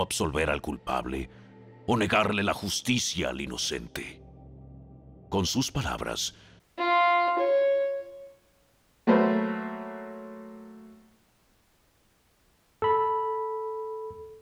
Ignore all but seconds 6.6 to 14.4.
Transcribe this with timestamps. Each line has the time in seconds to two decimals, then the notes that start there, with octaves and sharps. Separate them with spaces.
6.78 F4
7.39 C#5
9.07 F#3 A3 A#3 B4 C5
12.82 A4 B5